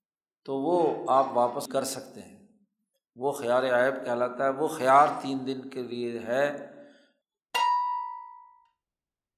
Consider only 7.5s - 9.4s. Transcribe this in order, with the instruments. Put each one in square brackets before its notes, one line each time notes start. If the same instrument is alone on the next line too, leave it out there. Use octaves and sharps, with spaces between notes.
[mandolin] A#5 B5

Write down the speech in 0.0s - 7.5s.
تو وہ آپ واپس کر سکتے ہیں۔ وہ خیال عائب کہلاتا ہے، وہ خیال تین دن کے لیے ہے۔